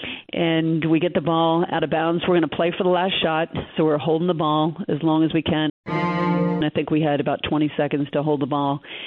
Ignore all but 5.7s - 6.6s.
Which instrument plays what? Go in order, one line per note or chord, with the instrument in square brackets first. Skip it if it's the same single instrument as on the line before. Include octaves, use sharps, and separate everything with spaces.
[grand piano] D#3 [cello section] F3
[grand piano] D#3
D4
A#4